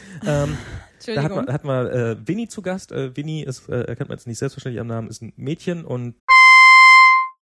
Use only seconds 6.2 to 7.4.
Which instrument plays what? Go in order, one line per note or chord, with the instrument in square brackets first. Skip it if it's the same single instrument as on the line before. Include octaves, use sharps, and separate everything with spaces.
[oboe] C6